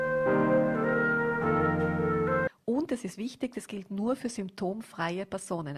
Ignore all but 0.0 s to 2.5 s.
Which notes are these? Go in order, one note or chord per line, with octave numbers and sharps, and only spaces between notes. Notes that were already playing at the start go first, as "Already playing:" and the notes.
Already playing: D#3 A#3 C5
C3 D#3 G3 A#3 D#4
A4
A#4
F2 D#3 A#3 F4 A4
A#4
A#4
A4
C5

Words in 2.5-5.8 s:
Und es ist wichtig, das gilt nur für symptomfreie Personen.